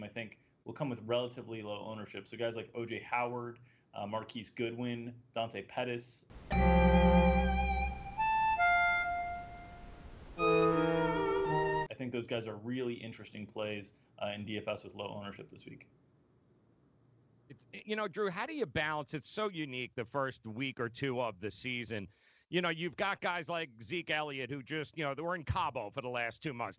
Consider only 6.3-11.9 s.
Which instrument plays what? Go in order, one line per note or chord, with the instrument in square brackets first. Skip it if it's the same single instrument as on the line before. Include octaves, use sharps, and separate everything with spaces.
[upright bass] C2 [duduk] F3 [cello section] F#3 G4 [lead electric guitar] G5
[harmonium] A5
F5
[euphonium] E3 [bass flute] A4 [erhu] D#6
[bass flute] D#4 [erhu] A#4
[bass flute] G4
[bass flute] D#3 [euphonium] G4 [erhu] A#5